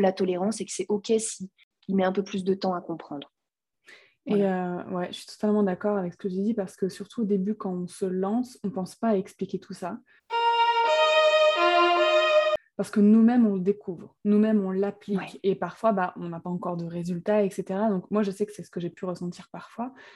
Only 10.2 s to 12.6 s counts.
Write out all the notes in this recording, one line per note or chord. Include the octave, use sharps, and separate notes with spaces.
A#4
D#5
F4
D#5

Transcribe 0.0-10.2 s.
de la tolérance et que c'est OK si il met un peu plus de temps à comprendre. Et euh, ouais, je suis totalement d'accord avec ce que tu dis parce que surtout au début, quand on se lance, on ne pense pas à expliquer tout ça